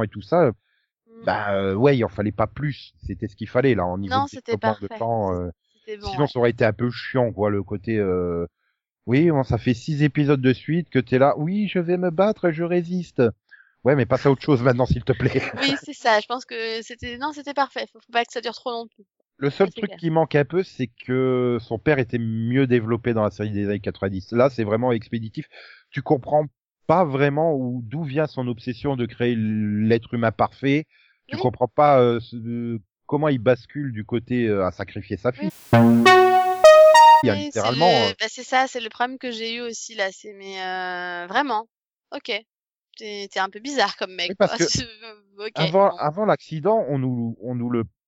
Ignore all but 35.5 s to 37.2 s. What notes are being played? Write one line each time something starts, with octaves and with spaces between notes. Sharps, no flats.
A#2
F#4
D#5
A#5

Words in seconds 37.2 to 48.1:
Oui, hein, c'est littéralement. le- euh. bah, c'est ça, c'est le problème que j'ai eu aussi là. C'est mais euh, vraiment, ok. T'es t'es un peu bizarre comme mec. Oui, parce quoi. que ok. avant, avant l'accident, on nous, on nous le